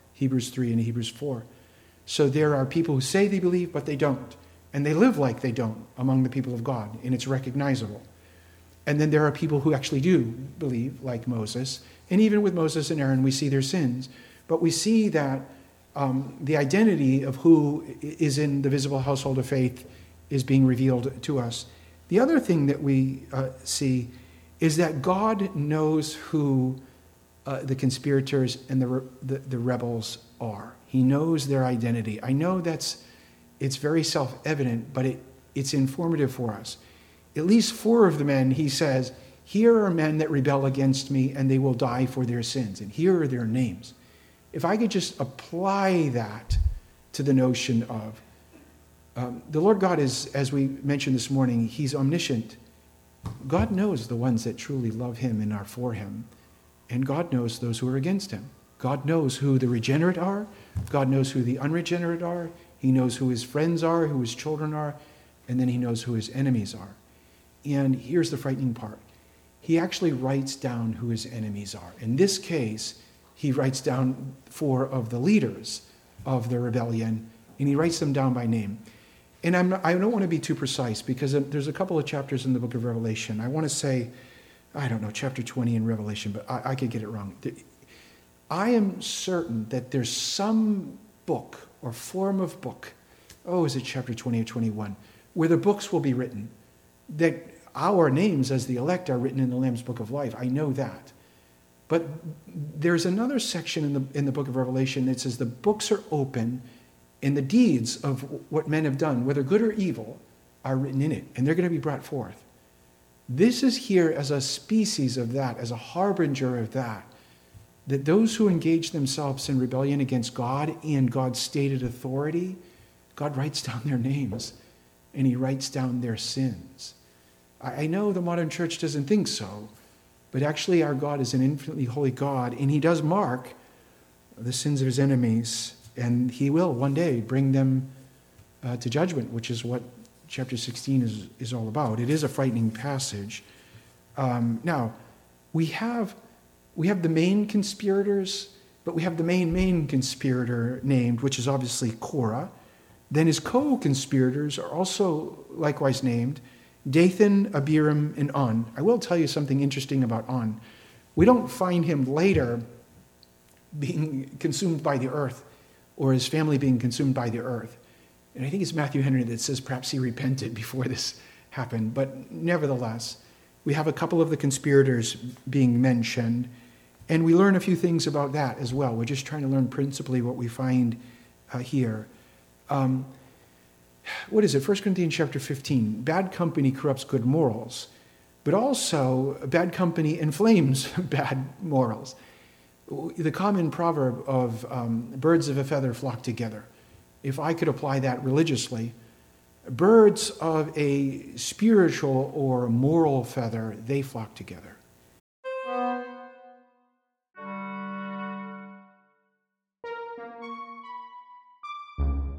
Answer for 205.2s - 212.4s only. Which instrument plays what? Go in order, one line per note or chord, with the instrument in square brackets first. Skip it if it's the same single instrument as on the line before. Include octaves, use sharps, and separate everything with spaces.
[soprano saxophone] C5
[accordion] B3
[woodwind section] D3 G3 F#4
[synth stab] A#4
A#3
C#6
B5
D6
C#2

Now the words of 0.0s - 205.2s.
Hebrews 3 and Hebrews 4. So there are people who say they believe, but they don't. And they live like they don't among the people of God, and it's recognizable. And then there are people who actually do believe, like Moses. And even with Moses and Aaron, we see their sins. But we see that um, the identity of who is in the visible household of faith is being revealed to us. The other thing that we uh, see is that God knows who uh, the conspirators and the, the, the rebels are. He knows their identity. I know that's it's very self-evident, but it, it's informative for us. At least four of the men, he says, here are men that rebel against me, and they will die for their sins. And here are their names. If I could just apply that to the notion of um, the Lord God is, as we mentioned this morning, He's omniscient. God knows the ones that truly love Him and are for Him, and God knows those who are against Him. God knows who the regenerate are, God knows who the unregenerate are, He knows who His friends are, who His children are, and then He knows who His enemies are. And here's the frightening part He actually writes down who His enemies are. In this case, he writes down four of the leaders of the rebellion, and he writes them down by name. And I'm not, I don't want to be too precise because uh, there's a couple of chapters in the book of Revelation. I want to say, I don't know, chapter 20 in Revelation, but I, I could get it wrong. I am certain that there's some book or form of book, oh, is it chapter 20 or 21, where the books will be written, that our names as the elect are written in the Lamb's book of life. I know that. But there's another section in the, in the book of Revelation that says the books are open and the deeds of what men have done, whether good or evil, are written in it, and they're going to be brought forth. This is here as a species of that, as a harbinger of that, that those who engage themselves in rebellion against God and God's stated authority, God writes down their names and he writes down their sins. I know the modern church doesn't think so, but actually, our God is an infinitely holy God, and He does mark the sins of His enemies, and He will one day bring them uh, to judgment, which is what chapter 16 is, is all about. It is a frightening passage. Um, now, we have, we have the main conspirators, but we have the main, main conspirator named, which is obviously Korah. Then his co conspirators are also likewise named. Dathan, Abiram, and On. I will tell you something interesting about On. We don't find him later being consumed by the earth or his family being consumed by the earth. And I think it's Matthew Henry that says perhaps he repented before this happened. But nevertheless, we have a couple of the conspirators being mentioned, and we learn a few things about that as well. We're just trying to learn principally what we find uh, here. Um, what is it? 1 Corinthians chapter 15. Bad company corrupts good morals, but also bad company inflames bad morals. The common proverb of um, birds of a feather flock together. If I could apply that religiously, birds of a spiritual or moral feather, they flock together.